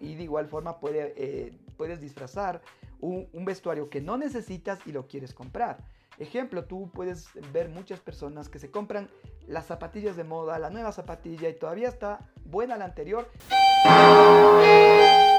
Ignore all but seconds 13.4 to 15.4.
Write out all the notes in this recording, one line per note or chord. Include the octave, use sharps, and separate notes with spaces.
G5
E2 G#2
G#4 A#4
G5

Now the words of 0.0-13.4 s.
y de igual forma eh, puedes disfrazar un, vestuario que no necesitas y lo quieres comprar. Ejemplo, tú puedes ver muchas personas que se compran las zapatillas de moda, la nueva zapatilla y todavía está buena la anterior,